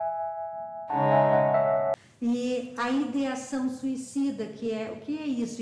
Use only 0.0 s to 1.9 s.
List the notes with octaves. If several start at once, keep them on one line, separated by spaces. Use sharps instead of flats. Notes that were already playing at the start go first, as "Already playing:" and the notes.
Already playing: E5 G#5
C#3 G#3 D#4 F#5 A5
E5 G#5
D#5 F#5
C#5 E5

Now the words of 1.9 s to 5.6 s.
E a ideação suicida, que é o que é isso?